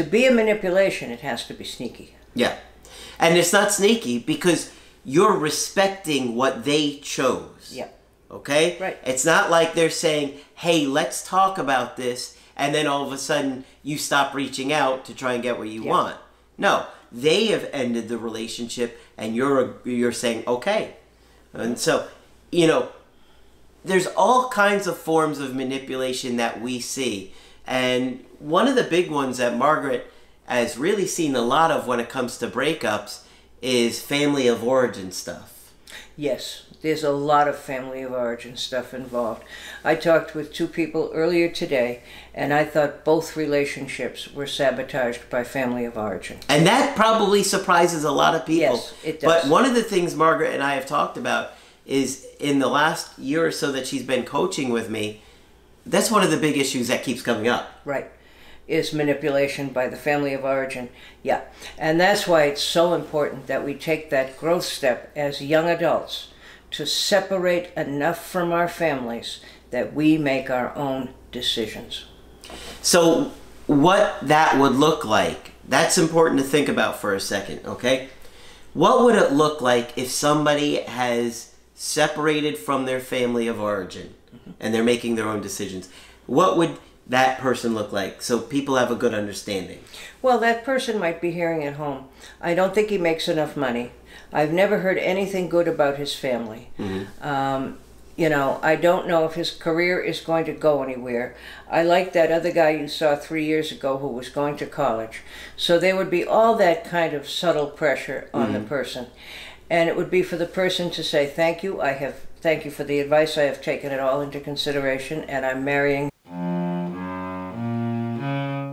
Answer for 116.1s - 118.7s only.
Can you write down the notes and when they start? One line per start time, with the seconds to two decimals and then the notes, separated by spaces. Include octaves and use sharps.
116.29 F2
116.91 F#2
117.55 A#2
118.19 C#3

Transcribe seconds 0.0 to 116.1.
be a manipulation, it has to be sneaky. Yeah. And it's not sneaky because you're respecting what they chose. Yeah. Okay? Right. It's not like they're saying, hey, let's talk about this, and then all of a sudden you stop reaching out to try and get what you Yeah. want. No, they have ended the relationship, and you're you're saying okay, and so you know there's all kinds of forms of manipulation that we see, and one of the big ones that Margaret has really seen a lot of when it comes to breakups is family of origin stuff. Yes, there's a lot of family of origin stuff involved. I talked with two people earlier today, and I thought both relationships were sabotaged by family of origin. And that probably surprises a lot of people. Yes, it does. But one of the things Margaret and I have talked about is in the last year or so that she's been coaching with me, that's one of the big issues that keeps coming up. Right. Is manipulation by the family of origin. Yeah. And that's why it's so important that we take that growth step as young adults to separate enough from our families that we make our own decisions. So, what that would look like, that's important to think about for a second, okay? What would it look like if somebody has separated from their family of origin and they're making their own decisions? What would that person look like so people have a good understanding? Well, that person might be hearing at home. I don't think he makes enough money. I've never heard anything good about his family. Um, you know, I don't know if his career is going to go anywhere. I like that other guy you saw three years ago who was going to college. So there would be all that kind of subtle pressure on the person. And it would be for the person to say, Thank you, I have thank you for the advice, I have taken it all into consideration, and I'm marrying